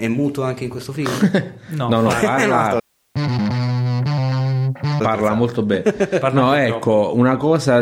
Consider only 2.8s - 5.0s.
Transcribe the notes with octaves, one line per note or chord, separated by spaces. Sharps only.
D3
B2
G#2
B2
D3
C3
D3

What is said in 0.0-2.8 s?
è muto anche in questo film? No, No, no, No, parla,